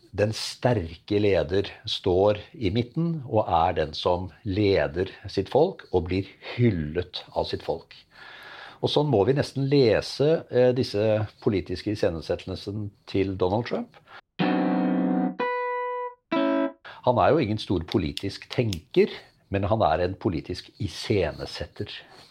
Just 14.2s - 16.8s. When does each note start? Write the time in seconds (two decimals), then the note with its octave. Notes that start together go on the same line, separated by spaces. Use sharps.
14.40 F#3 B3 C4 D4 D#4 F#4
15.40 B4
16.32 C#4 E4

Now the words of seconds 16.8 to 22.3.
Han er jo ingen stor politisk tenker, men han er en politisk iscenesetter.